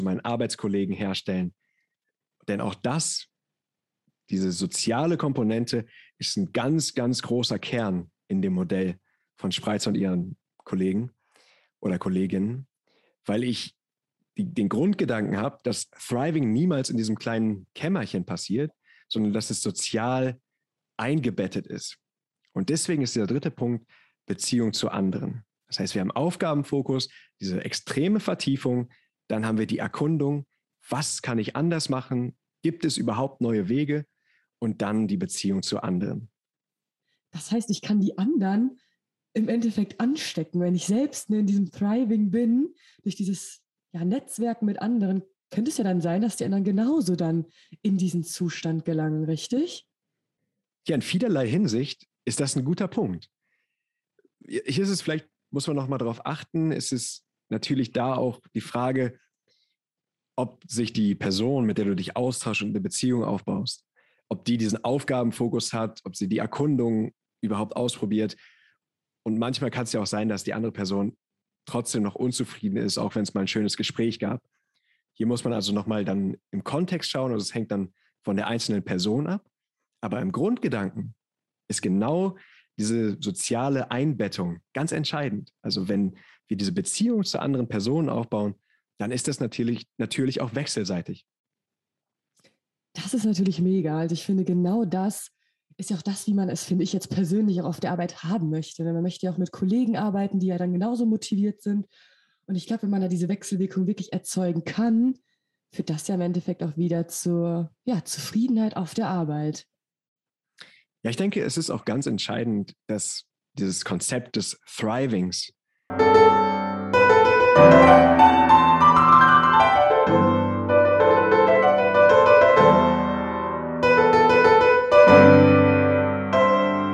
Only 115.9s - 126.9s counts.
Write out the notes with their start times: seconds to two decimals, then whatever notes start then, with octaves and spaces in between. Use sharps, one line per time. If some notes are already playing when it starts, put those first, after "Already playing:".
Already playing: G2 F#3 A3 C4
115.99 A4
116.14 A4
116.93 B4
117.09 A4
117.25 B4
117.40 B4
117.55 E2 B2 F#3 C4 B4 D5
117.71 C5 E5
117.82 G5
117.86 D5 F#5
118.19 F#5 A5
118.49 A5 C6
118.81 B5 D6
118.96 C6 E6
119.08 D6
119.12 C6 E6
119.21 G6
119.28 D6 F#6
119.43 C6 E6
119.53 A5
119.60 E5 G5
119.75 D5 F#5
119.90 A4 C5
120.06 G2 E3 B3 A4 C5
120.69 B4 D5
120.85 B4 D5
121.00 A4 C5
121.10 A4
121.16 B4
121.31 A4 C5
121.47 C5 E5
121.62 D5 F#5
121.78 B4
121.94 B4 D5
122.09 A4 C5
122.26 B4 D5
122.41 C5 E5
122.56 E2 B2 G3 A4 C5
123.83 B4
123.97 A4
124.13 A4
124.29 B4
124.44 A4
124.61 B4
124.92 B4 D5
125.07 G2 D3 F#3 C4 B4 D5
126.33 C5 E5